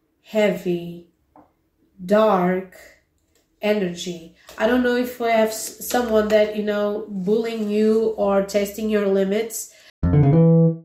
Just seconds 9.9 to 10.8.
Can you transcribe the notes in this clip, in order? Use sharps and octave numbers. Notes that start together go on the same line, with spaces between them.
F2
D3
C#3
E3